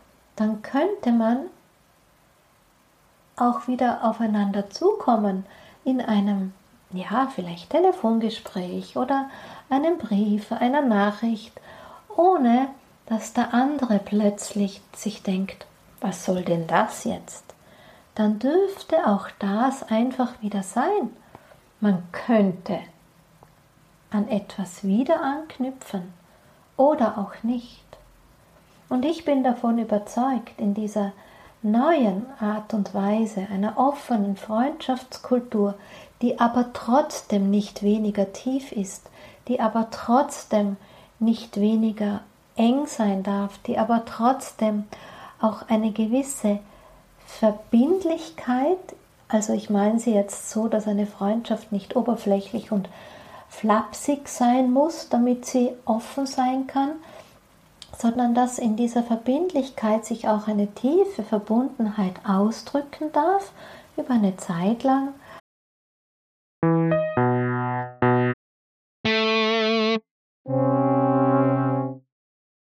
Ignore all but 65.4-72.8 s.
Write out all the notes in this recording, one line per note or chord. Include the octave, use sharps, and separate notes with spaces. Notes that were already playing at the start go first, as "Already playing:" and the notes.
E3
D#5
B2
B2
A3
C3 C4 C#4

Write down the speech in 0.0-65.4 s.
dann könnte man auch wieder aufeinander zukommen in einem, ja, vielleicht Telefongespräch oder einem Brief, einer Nachricht, ohne dass der andere plötzlich sich denkt, was soll denn das jetzt? dann dürfte auch das einfach wieder sein. Man könnte an etwas wieder anknüpfen oder auch nicht. Und ich bin davon überzeugt, in dieser neuen Art und Weise einer offenen Freundschaftskultur, die aber trotzdem nicht weniger tief ist, die aber trotzdem nicht weniger eng sein darf, die aber trotzdem auch eine gewisse Verbindlichkeit, also ich meine sie jetzt so, dass eine Freundschaft nicht oberflächlich und flapsig sein muss, damit sie offen sein kann, sondern dass in dieser Verbindlichkeit sich auch eine tiefe Verbundenheit ausdrücken darf über eine Zeit lang,